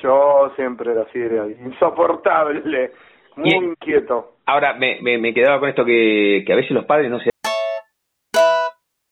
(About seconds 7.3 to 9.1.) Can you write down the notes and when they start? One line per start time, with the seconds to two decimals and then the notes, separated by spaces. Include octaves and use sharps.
7.44 C#5 E5 A5
8.34 B4 E5 B5